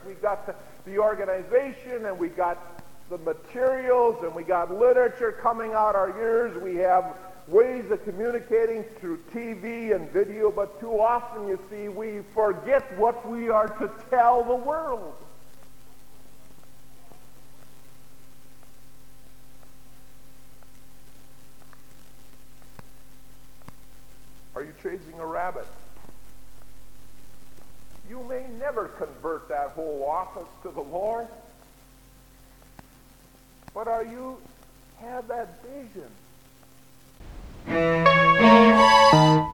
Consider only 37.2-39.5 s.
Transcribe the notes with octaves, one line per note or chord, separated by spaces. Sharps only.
E3
C#5
A3 A#3 A#4
A5 B5
D#3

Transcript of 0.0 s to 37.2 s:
We got the, the organization and we got the materials and we got literature coming out our ears. We have ways of communicating through TV and video, but too often, you see, we forget what we are to tell the world. Are you chasing a rabbit? You may never convert that whole office to the Lord. But are you have that vision?